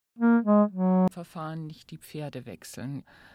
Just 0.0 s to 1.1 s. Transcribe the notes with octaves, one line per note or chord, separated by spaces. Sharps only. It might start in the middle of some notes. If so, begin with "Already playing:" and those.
A#3
G#3
F#3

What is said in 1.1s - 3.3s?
Verfahren nicht die Pferde wechseln.